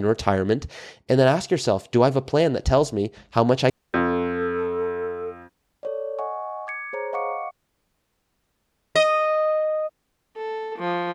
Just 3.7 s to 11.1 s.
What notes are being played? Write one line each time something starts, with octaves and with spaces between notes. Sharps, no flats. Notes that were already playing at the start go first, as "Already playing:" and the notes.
F2 A4
A4 C#5 D5
D#5 F#5 G#5 C#6
D6 G#6 C#7
G#4 C5 C#5 A#5
D#5 F5 F#5 C#6 D6 C#7
D#5
A4
F3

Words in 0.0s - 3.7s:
retirement. And then ask yourself, do I have a plan that tells me how much I